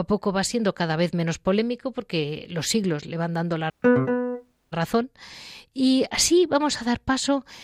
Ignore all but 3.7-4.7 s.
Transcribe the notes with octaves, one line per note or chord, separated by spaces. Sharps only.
B3
C3
B3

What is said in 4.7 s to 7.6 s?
razón. Y así vamos a dar paso